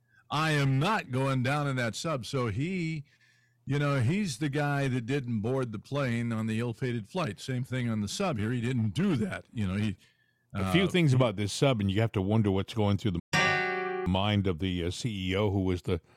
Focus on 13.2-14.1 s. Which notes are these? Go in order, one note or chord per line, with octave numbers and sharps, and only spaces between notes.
F#3 G4